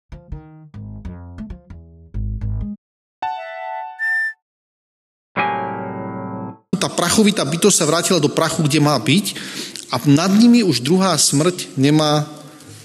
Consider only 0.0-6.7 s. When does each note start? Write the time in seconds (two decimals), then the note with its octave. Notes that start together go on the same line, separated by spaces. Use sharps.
0.12 F3
0.32 D#3
0.74 G#1
1.05 F2
1.38 A3
1.50 F3
1.70 E2
2.14 G#1
2.41 G#1
2.61 G#3
3.22 F#5 A5
3.37 E5
4.00 A6
5.37 C2 A2 F#3 A#3 G4 G#5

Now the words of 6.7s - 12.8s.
tá prachovitá bytosť sa vrátila do prachu, kde má byť a nad nimi už druhá smrť nemá,